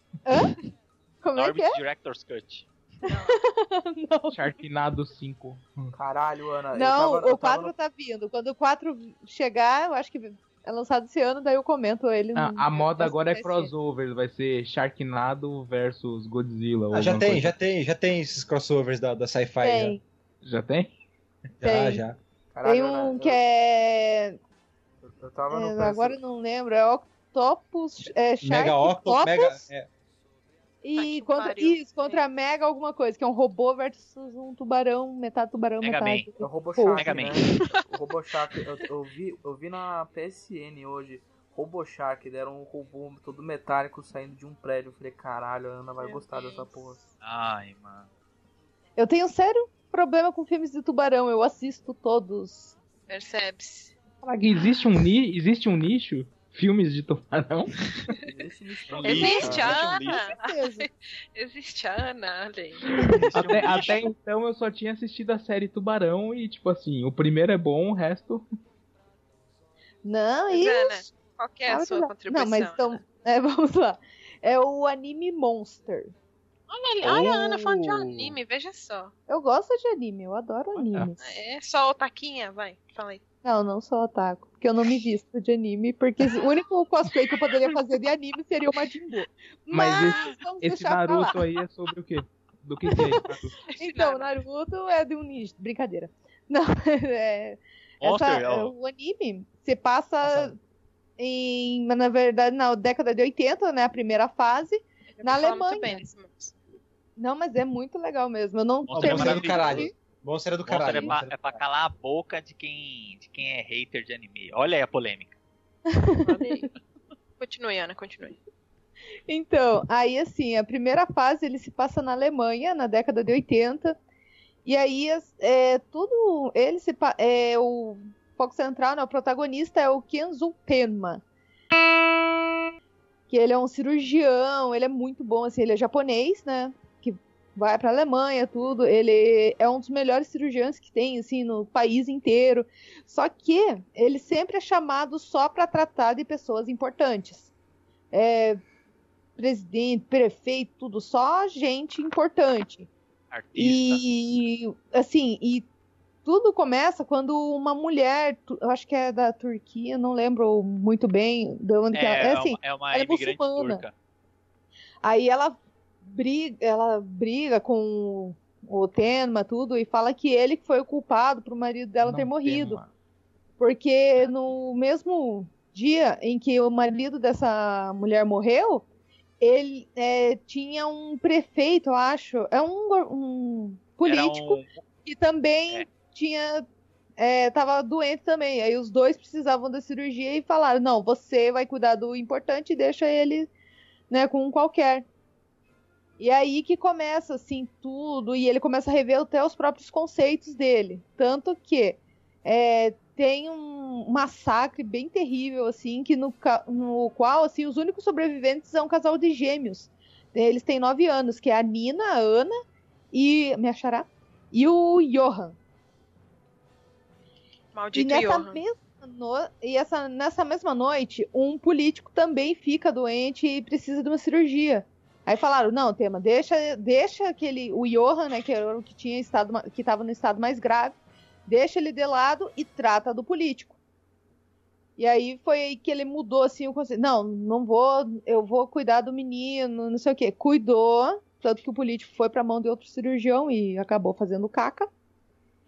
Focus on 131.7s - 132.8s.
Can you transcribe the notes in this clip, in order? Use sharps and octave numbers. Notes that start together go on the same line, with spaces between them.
E4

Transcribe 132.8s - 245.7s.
Que ele é um cirurgião, ele é muito bom, assim, ele é japonês, né? Vai para a Alemanha, tudo. Ele é um dos melhores cirurgiões que tem, assim, no país inteiro. Só que ele sempre é chamado só para tratar de pessoas importantes. É, presidente, prefeito, tudo, só gente importante. Artista. E, assim, e tudo começa quando uma mulher, eu acho que é da Turquia, não lembro muito bem de onde é, que ela é. Assim, é uma, é uma ela é muçulmana. Turca. Aí ela briga, ela briga com o Tenma, tudo, e fala que ele foi o culpado pro marido dela Não ter morrido. Tema. Porque no mesmo dia em que o marido dessa mulher morreu, ele é, tinha um prefeito, eu acho, é um, um político um... que também é. tinha é, tava doente também. Aí os dois precisavam da cirurgia e falaram: não, você vai cuidar do importante e deixa ele né, com qualquer. E aí que começa assim tudo, e ele começa a rever até os próprios conceitos dele. Tanto que é, tem um massacre bem terrível, assim, que no, no qual, assim, os únicos sobreviventes são um casal de gêmeos. Eles têm nove anos, que é a Nina, a Ana e. Me achará? E o Johan. Maldito e nessa Johan. Mesma no... E essa, nessa mesma noite, um político também fica doente e precisa de uma cirurgia. Aí falaram, não, Tema, deixa, deixa aquele, o Johan, né, que era o que tinha estado, que estava no estado mais grave, deixa ele de lado e trata do político. E aí foi aí que ele mudou assim o conceito. Não, não vou, eu vou cuidar do menino, não sei o que. Cuidou, tanto que o político foi para mão de outro cirurgião e acabou fazendo caca.